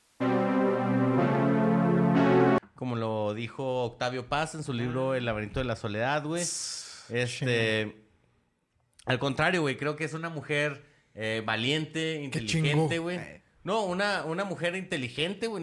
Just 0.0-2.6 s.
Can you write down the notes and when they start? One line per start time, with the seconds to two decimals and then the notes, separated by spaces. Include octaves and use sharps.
0.20 B2 G3 C4
1.16 C#3 F3 A3
2.14 C3 F3 A3 C#4 F#4